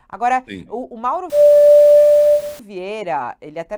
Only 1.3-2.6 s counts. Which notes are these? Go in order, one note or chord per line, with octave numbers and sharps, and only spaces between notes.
D5